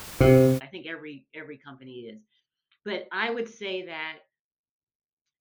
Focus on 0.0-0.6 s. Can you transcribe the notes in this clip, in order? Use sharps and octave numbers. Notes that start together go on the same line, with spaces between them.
C3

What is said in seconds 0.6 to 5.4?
I think every every company is. But I would say that